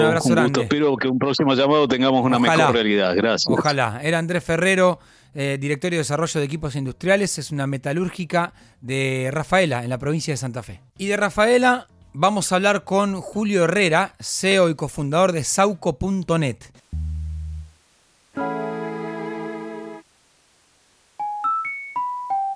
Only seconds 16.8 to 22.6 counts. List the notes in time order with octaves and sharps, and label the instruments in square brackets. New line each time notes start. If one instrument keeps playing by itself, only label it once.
[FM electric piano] D#2
[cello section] E3 E4 G#4 [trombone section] A3 [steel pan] C#4 [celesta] F#5 B5 F6
[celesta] G#5
E6
C#7
B5
G5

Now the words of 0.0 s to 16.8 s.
Un abrazo un gusto. Espero que un próximo llamado tengamos una mejor realidad. Gracias. Ojalá. Era Andrés Ferrero, eh, directorio de desarrollo de equipos industriales. Es una metalúrgica de Rafaela, en la provincia de Santa Fe. Y de Rafaela vamos a hablar con Julio Herrera, CEO y cofundador de Sauco.net.